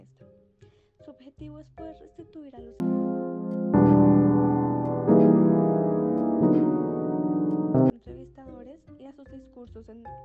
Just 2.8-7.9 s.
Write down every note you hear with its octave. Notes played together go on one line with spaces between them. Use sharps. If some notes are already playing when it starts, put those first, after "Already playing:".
Already playing: F3 G#3 C4 F4
E2 B2 G3 B3 D4
E3 G3 A#3 D#4 G#4
D3 F#3 B3 D#4 F#4
C3 D#3